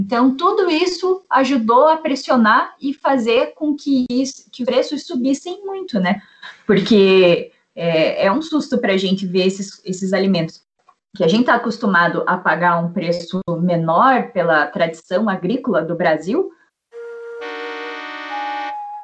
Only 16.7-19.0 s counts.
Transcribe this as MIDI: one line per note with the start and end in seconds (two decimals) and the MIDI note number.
16.93 17.93 70
17.41 18.69 62
17.41 18.69 63
17.41 18.69 66
18.30 18.97 80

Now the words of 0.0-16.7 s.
Então, tudo isso ajudou a pressionar e fazer com que, isso, que os preços subissem muito, né? Porque é, é um susto para a gente ver esses, esses alimentos que a gente está acostumado a pagar um preço menor pela tradição agrícola do Brasil